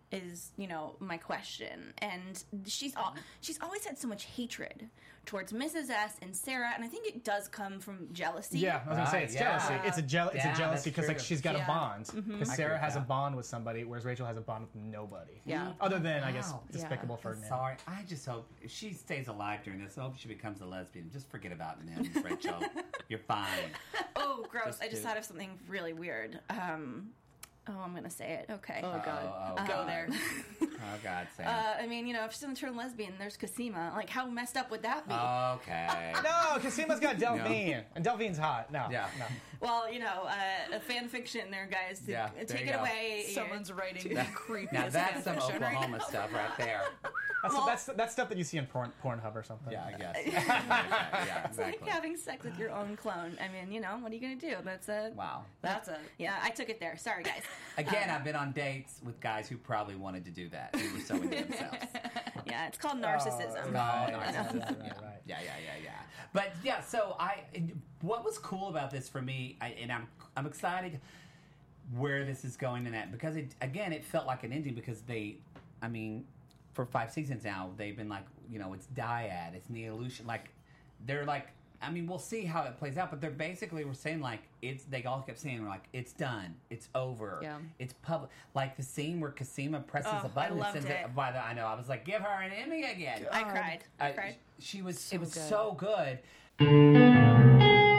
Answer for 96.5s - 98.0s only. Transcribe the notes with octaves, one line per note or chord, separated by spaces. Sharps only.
D3
B3
A#2
C2
G#4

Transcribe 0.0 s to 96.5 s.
is you know my question and she's all she's always had so much hatred towards mrs s and sarah and i think it does come from jealousy Yeah, I was gonna say it's yeah. jealousy. It's a jeal- It's Yeah, a jealousy because like she's got Yeah. Mm-hmm. Mm-hmm. a bond. Because I agree Sarah with has a bond with somebody, whereas Rachel has a bond with nobody. Yeah. Mm-hmm. Other than I guess Wow. Despicable Yeah. Ferdinand. Sorry, I just hope she stays alive during this. I hope she becomes a lesbian. Just forget about Nims, Rachel. You're fine. Oh gross. Just i just do- thought of something really weird. Um oh i'm gonna say it. Okay. Oh god, Oh, oh, go there. Oh God, Sam. uh, I mean, you know, if she's gonna turn lesbian, there's Cosima. Like, how messed up would that be? okay. No, Cosima's got Delphine, and Delphine's hot. No, Yeah. no. Well, you know, uh, a fan fiction there, guys. To Yeah, take there you it go. away. Someone's writing the creepiest Now that's some fanfiction. Oklahoma stuff right there. That's, Well- that's that's stuff that you see in porn, Pornhub or something. Yeah, I guess. yeah, It's like having sex with your own clone. I mean, you know, what are you gonna do? That's a Wow. That's a Yeah, I took it there. Sorry, guys. Again, I've been on dates with guys who probably wanted to do that. Who were so into themselves. Yeah, it's called narcissism. Oh, Right, narcissism, right, yeah. right, right. Yeah, yeah, yeah, yeah. But yeah, so I, what was cool about this for me, I, and I'm, I'm excited where this is going in that because it, again, it felt like an ending because they, I mean, for five seasons now, they've been like, you know, it's dyad, it's Neolution, like they're like. I mean, we'll see how it plays out, but they're basically were saying like it's. They all kept saying like it's done, it's over, Yeah. it's public. Like the scene where Cosima presses Oh, a button and sends it. it. By the, I know, I was like, give her an Emmy again. I cried. I I- cried. She was. So it was good. so good,